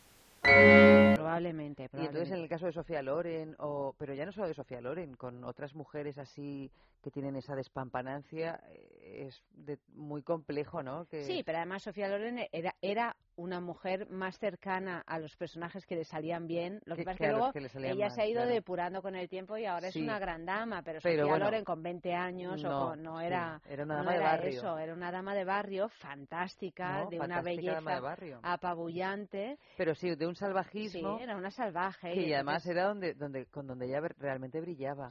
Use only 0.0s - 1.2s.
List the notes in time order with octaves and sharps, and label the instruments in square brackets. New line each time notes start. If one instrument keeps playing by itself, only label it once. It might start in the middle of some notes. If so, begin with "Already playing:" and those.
[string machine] G2 G#3 [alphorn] C#3 [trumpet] F4 [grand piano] B6 C#7